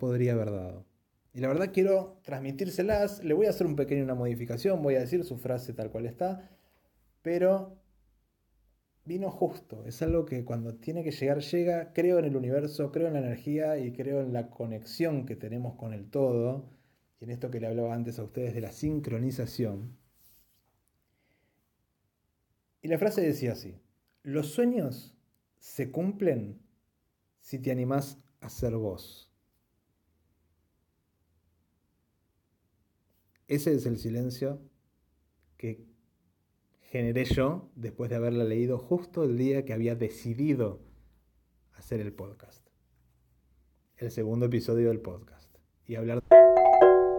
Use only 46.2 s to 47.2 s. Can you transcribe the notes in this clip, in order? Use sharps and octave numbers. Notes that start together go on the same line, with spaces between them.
F#4 B4 E5
F#5
G5
F#5
F#4 B4 D5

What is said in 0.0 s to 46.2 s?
podría haber dado. Y la verdad quiero transmitírselas, le voy a hacer un pequeño una modificación, voy a decir su frase tal cual está, pero vino justo, es algo que cuando tiene que llegar llega, creo en el universo, creo en la energía y creo en la conexión que tenemos con el todo, y en esto que le hablaba antes a ustedes de la sincronización. Y la frase decía así, los sueños se cumplen si te animás a ser vos. Ese es el silencio que generé yo después de haberla leído justo el día que había decidido hacer el podcast. El segundo episodio del podcast. Y hablar